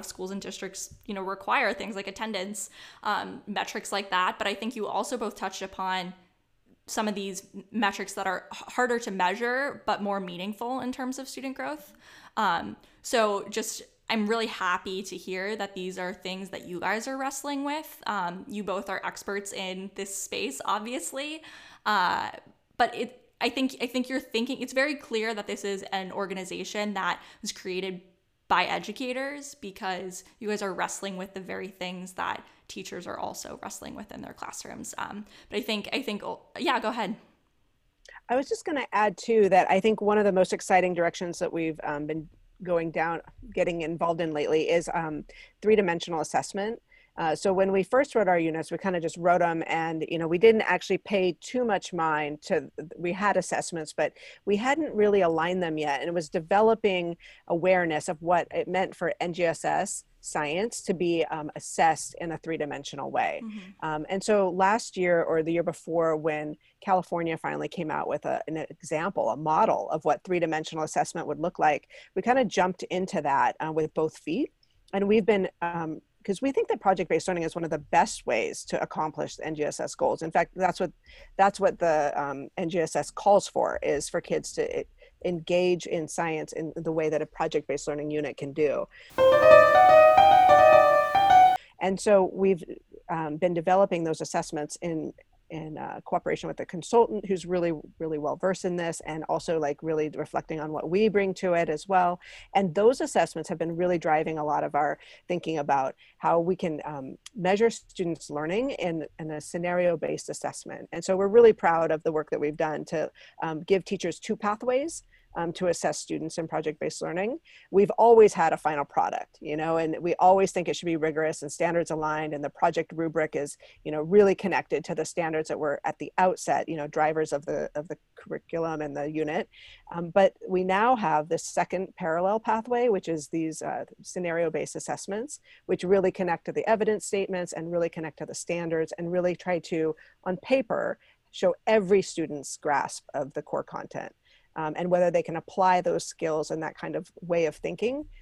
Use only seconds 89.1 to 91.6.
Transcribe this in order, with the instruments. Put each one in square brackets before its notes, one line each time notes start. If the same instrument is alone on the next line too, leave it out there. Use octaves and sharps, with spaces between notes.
[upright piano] C5
D5
D#5
D5
F#5
D#5
G5
F#5
D5
D#5
D5
G5
F#5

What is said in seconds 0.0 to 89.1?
of schools and districts, you know, require things like attendance, um, metrics like that. But I think you also both touched upon some of these metrics that are harder to measure but more meaningful in terms of student growth. Um, so just I'm really happy to hear that these are things that you guys are wrestling with. Um, you both are experts in this space, obviously, uh, but it. I think I think you're thinking it's very clear that this is an organization that was created by educators because you guys are wrestling with the very things that teachers are also wrestling with in their classrooms. Um, but I think, I think, oh, yeah, go ahead. I was just going to add too that I think one of the most exciting directions that we've um, been going down, getting involved in lately is um, three dimensional assessment. Uh, so when we first wrote our units, we kind of just wrote them, and you know we didn't actually pay too much mind to. We had assessments, but we hadn't really aligned them yet, and it was developing awareness of what it meant for NGSS science to be um, assessed in a three-dimensional way. Mm-hmm. Um, and so last year or the year before, when California finally came out with a, an example, a model of what three-dimensional assessment would look like, we kind of jumped into that uh, with both feet and we've been um, because we think that project-based learning is one of the best ways to accomplish the NGSS goals. In fact, that's what that's what the um, NGSS calls for is for kids to engage in science in the way that a project-based learning unit can do.